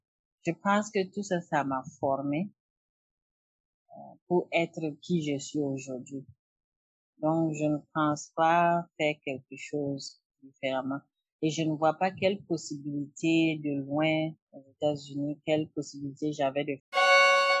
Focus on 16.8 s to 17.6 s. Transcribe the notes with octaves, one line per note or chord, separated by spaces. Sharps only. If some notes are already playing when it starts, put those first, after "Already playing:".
C#5 F#5